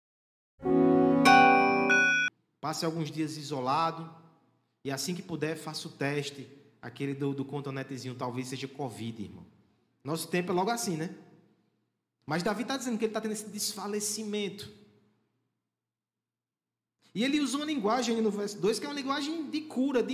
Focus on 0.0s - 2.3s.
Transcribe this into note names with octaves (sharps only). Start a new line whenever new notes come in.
E3 B3 C#4 F#4
G3 C#5 F#5 G5 D7 D#7
F#6 D#7